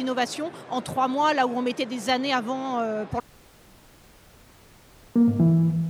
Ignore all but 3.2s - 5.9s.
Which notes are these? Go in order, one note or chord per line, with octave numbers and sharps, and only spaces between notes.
A#3
G#2
E3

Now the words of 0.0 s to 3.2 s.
innovations en trois mois, là où on mettait des années avant pour